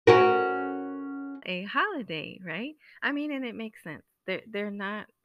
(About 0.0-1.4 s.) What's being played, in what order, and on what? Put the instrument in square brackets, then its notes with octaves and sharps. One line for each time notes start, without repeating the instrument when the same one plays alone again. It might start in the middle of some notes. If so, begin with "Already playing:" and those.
[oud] C#4 F#4 A#4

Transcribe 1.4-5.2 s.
a holiday, right? I mean, and it makes sense. They're they're not